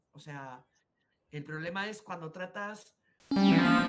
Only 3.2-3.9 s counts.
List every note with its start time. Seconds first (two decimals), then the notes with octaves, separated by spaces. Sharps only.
3.31 G3 C#4
3.48 E3 C4
3.58 F3
3.65 A#3